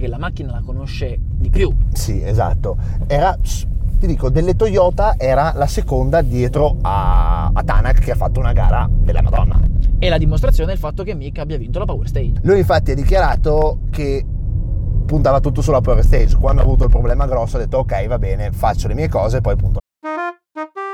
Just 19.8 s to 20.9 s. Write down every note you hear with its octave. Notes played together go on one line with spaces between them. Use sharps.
D#4
F4
D#4
G4